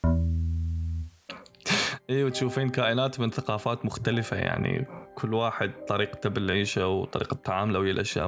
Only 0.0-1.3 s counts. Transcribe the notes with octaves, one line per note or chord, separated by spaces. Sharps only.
E2